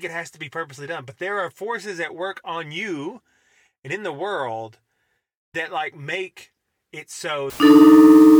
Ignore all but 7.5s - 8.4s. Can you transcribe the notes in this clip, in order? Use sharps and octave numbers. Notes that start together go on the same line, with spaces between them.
D4 D#4 A4